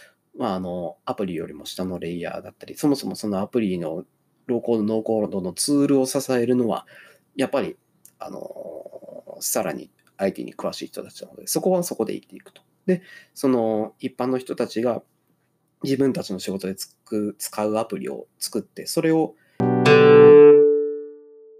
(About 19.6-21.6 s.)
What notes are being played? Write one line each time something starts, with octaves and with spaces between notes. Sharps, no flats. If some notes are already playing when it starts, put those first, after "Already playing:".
Already playing: B2 F#3 B3 D4 G4
D3